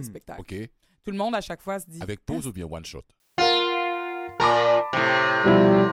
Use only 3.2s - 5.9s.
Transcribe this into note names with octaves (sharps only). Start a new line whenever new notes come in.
F4 A#4 F5 F#5
A#2 A#4 A5 B5 D6
A2 C3
B2 F3 G3 E4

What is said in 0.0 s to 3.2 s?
spectacle. Ok. Tout le monde, à chaque fois, se dit... Avec pause ou bien one shot?